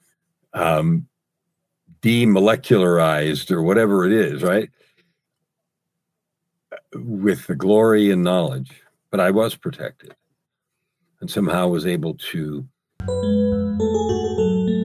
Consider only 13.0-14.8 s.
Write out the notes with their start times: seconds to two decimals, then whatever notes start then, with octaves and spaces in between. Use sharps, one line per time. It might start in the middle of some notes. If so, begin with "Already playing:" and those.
Already playing: F#2
13.08 B4
13.23 G#3
13.52 F2
13.80 A3 A4
13.94 G#4
14.09 G#2 F#4
14.24 G#4
14.38 F#3 A4
14.68 A3